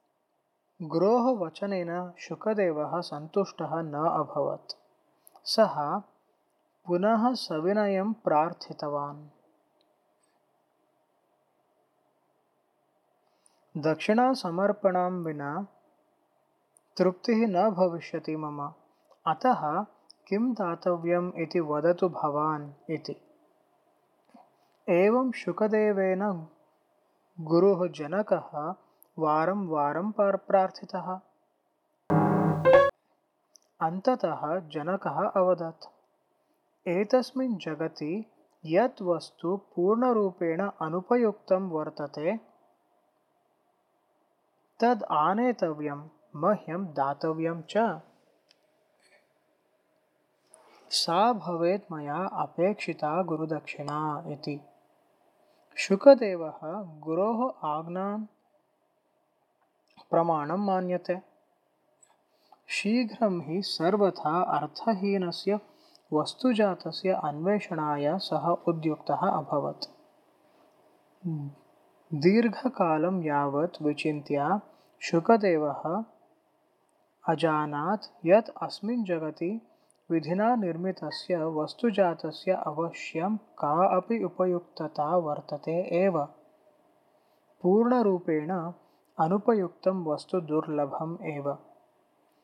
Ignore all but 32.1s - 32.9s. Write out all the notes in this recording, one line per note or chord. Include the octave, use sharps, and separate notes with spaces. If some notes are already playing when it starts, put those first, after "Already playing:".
Already playing: A1 G2 D#3 G#4
C5
C#5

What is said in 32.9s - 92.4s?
अन्ततः जनकः अवदत्, एतस्मिन् जगति यत् वस्तु पूर्णरूपेण अनुपयुक्तं वर्तते तद् आनेतव्यं, मह्यं दातव्यं च। सा भवेत् मया अपेक्षिता गुरुदक्षिणा इति। शुकदेवः गुरोः आज्ञां प्रमाणं मान्यते। शीघ्रं हि सर्वथा अर्थहीनस्य वस्तुजातस्य अन्वेषणाय सः उद्युक्तः अभवत्। दीर्घकालं यावत् विचिन्त्य शुकदेवः अजानात् यत् अस्मिन् जगति विधिना निर्मितस्य वस्तुजातस्य अवश्यं का अपि उपयुक्तता वर्तते एव। पूर्णरूपेण अनुपयुक्तं वस्तु दुर्लभम् एव।